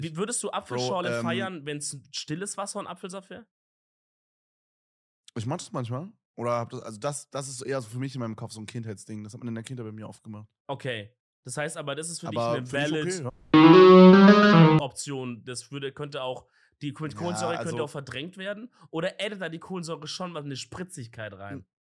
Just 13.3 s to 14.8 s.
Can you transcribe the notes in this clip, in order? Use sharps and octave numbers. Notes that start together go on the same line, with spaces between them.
D#3
E3
F#3
G3
G#3
G#3
E3
D#3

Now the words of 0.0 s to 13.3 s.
Wie, würdest du Apfelschorle ähm, feiern, wenn es stilles Wasser und Apfelsaft wäre? ich mach das manchmal. Oder hab das, also das, das ist eher so für mich in meinem Kopf so ein Kindheitsding. Das hat man in der Kindheit bei mir aufgemacht. Okay. Das heißt aber, das ist für Aber dich eine find ich valid okay, ja.